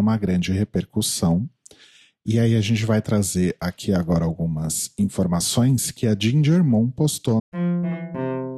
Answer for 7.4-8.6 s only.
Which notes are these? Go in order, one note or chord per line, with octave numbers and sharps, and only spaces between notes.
F3
E3
C3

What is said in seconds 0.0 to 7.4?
uma grande repercussão e aí a gente vai trazer aqui agora algumas informações que a Ginger Moon postou